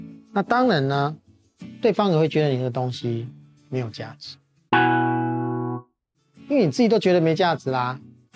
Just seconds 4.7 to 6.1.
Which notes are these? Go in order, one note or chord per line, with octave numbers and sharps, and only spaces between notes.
B2 E4 F#4 G#5